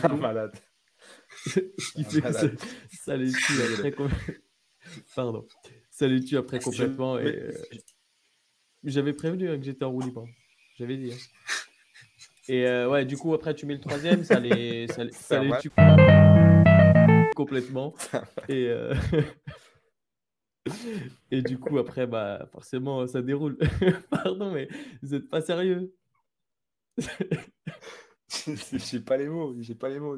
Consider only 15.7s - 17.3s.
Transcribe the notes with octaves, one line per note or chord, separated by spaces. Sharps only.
G2 D#3 E5
D#5
C5
G2 D#3 D#5
G2 E3
G2 E3 E5
D#5
A2 E3 D#5
A4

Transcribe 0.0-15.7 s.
Tôt. malade. ce qui fait que ça, les tue après. Pardon. Ça les tue après complètement. Et, J'avais prévenu hein, que j'étais en roue libre. J'avais dit. Hein. Et ouais, du coup, après, tu mets le troisième, ça les, ça, ça les tue